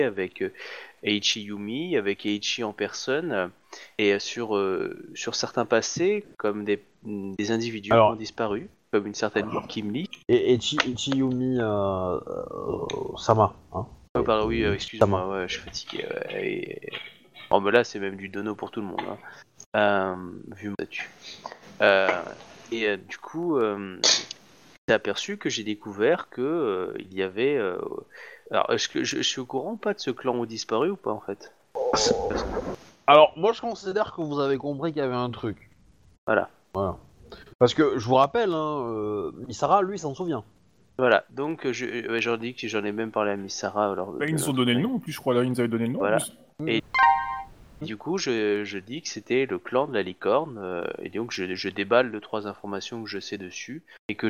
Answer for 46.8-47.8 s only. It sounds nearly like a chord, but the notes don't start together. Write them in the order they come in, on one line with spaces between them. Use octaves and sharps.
C6 G5 A#5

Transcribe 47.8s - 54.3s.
du coup, je, dis que c'était le clan de la licorne, et donc je, je, déballe les trois informations que je sais dessus, et que